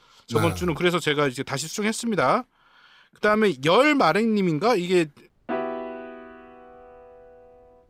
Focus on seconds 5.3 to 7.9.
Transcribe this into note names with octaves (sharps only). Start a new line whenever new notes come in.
B3 E4 F#4 G4 B4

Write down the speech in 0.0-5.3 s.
저번 네. 주는 그래서 제가 이제 다시 수정했습니다. 그 다음에 열마랭님인가 이게